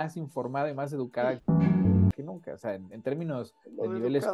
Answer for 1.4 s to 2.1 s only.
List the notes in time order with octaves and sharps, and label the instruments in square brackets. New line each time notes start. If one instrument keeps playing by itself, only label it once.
[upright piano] F#2 [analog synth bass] E3
[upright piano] F#2
[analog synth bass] G2 [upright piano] A3